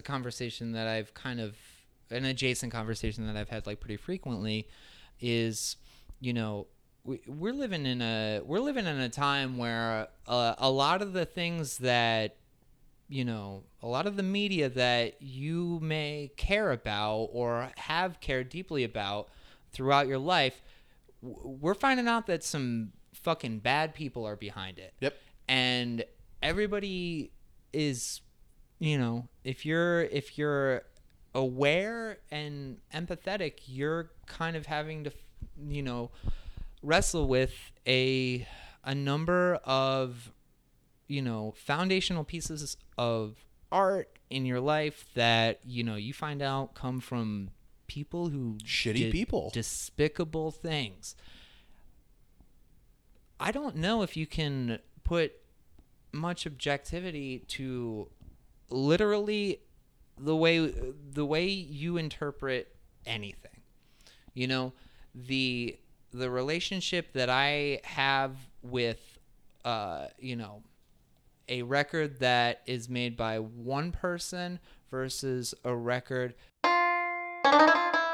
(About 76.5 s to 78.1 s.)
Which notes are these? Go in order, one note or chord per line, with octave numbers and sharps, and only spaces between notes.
F4
C#4
D4
D#4
E4
F4
E4